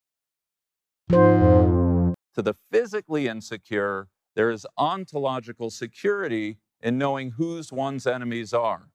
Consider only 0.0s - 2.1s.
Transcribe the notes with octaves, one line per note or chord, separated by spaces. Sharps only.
G#2 F3 C5
F2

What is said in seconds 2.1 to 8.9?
to the physically insecure, there is ontological security in knowing whose one's enemies are.